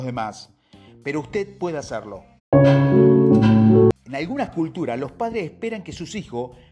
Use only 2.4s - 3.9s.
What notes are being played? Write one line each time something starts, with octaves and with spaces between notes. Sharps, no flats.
C#3 C#5
F#3 A3
A2
F#3 A3